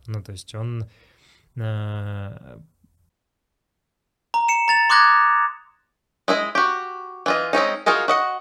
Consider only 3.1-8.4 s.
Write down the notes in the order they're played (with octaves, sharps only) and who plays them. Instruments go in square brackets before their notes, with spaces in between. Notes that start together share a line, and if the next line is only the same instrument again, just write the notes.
[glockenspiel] A#5
C#7 E7
A#5 A6 F7
C6 D6 D#6 F#6 G#6 A#6
[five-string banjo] G#3 E4 C5 D#5
F#4 G4
E3 F4 D#5
G#3 C4 C#4 D#4
D#4 F4 F#4 G#4 A#4
F#4 D#5 F#5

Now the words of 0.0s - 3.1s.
Ну, то есть он э,